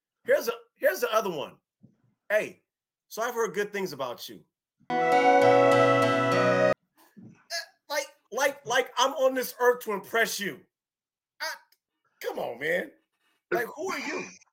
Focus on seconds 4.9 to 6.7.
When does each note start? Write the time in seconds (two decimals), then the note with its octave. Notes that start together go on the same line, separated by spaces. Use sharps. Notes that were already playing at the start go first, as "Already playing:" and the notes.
Already playing: E3 B3 F#4
4.99 E5
5.11 C#4 F#5
5.41 B2 E5
5.71 B2
6.02 B2
6.31 F#3 D#5